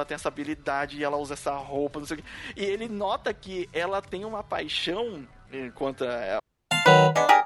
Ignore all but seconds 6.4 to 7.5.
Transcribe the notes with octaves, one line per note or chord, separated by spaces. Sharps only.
F5 A5 C6
D#3 F#3 B4
G#3 B3 D4
G4 G#4 A#4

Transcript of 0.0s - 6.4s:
ela tem essa habilidade e ela usa essa roupa, não sei o que. E ele nota que ela tem uma paixão enquanto é,